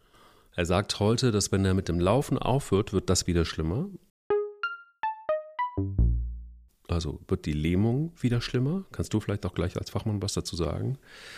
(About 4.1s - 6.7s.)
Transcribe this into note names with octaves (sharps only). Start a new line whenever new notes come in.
G#4
F6
A5
D#5
B5
G2
A#1